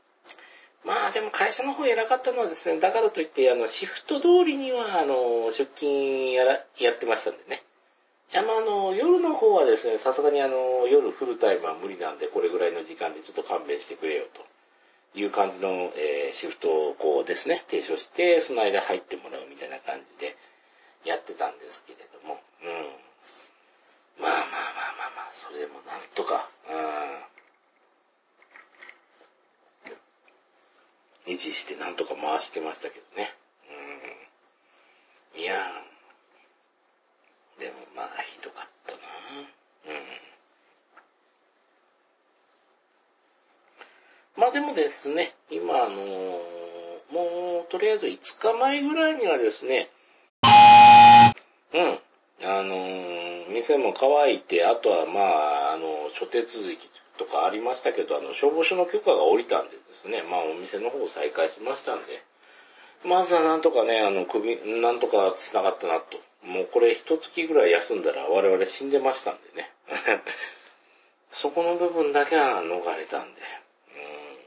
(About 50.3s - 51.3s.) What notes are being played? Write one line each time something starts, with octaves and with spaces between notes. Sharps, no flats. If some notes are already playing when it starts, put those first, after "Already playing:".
A#2 G#4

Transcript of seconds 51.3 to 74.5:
うん、あのー、店も乾いて、あとはまあ、あの、諸手続きとかありましたけど、あの、消防署の許可が下りたんでですね、まあお店の方を再開しましたんで、まずはなんとかね、あの、首、なんとか繋がったなと。もうこれ一月ぐらい休んだら我々死んでましたんでね。そこの部分だけは逃れたんで。